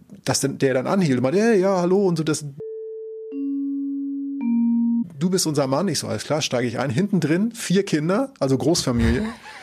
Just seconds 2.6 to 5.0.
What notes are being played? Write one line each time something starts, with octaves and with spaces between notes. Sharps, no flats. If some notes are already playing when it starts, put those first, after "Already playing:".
Already playing: A4
C#4
A#3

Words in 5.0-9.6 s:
du bist unser Mann. Ich so, alles klar, steige ich ein. Hinten drin vier Kinder, also Großfamilie.